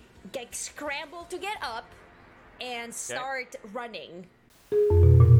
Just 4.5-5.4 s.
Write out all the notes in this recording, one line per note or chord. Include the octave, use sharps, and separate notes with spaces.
G#4
F2
B2
A#2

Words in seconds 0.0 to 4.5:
get scramble to get up and start running